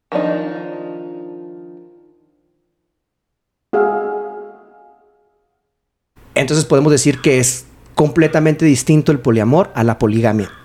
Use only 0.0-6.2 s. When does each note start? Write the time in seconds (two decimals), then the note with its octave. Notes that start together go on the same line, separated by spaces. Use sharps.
0.12 D#3 F3 D4 D#4
3.73 F#4 G#4 E5 F5